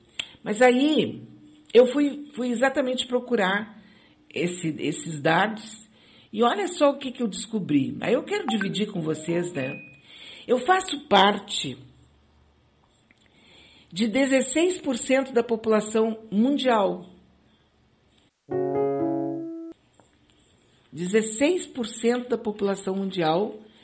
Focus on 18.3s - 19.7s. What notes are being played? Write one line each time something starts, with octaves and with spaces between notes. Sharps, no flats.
C#3 F#4
G#4
E4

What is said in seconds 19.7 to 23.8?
16% da população mundial